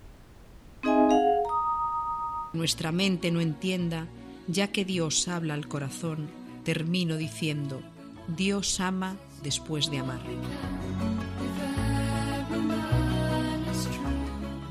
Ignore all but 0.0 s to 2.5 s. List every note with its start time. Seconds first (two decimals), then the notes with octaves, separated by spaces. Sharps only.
0.83 C4 D#4 G#4 D#5 E5 G#5
1.09 G#4 F5 F#5
1.45 A#5 D#6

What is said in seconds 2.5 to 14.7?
nuestra mente no entienda, ya que Dios habla al corazón, termino diciendo, Dios ama después de amar.